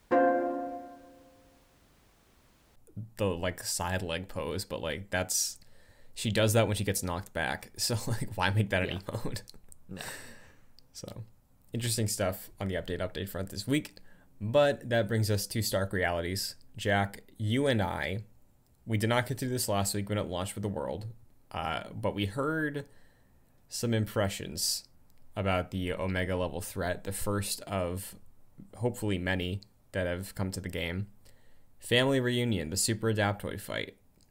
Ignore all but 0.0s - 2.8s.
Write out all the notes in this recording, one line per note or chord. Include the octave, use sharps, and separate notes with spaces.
B3 C#4 D4 F4 C5